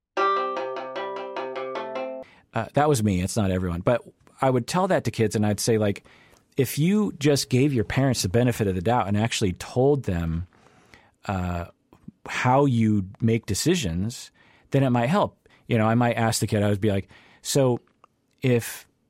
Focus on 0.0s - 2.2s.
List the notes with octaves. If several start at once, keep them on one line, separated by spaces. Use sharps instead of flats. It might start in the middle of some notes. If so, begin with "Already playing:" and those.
G3 G4
C4
C3
C3
G3
C4
C3
C3
A3
C4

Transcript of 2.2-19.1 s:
uh, that was me. It's not everyone, but I would tell that to kids, and I'd say like, if you just gave your parents the benefit of the doubt and actually told them uh, how you make decisions, then it might help. You know, I might ask the kid. I would be like, so if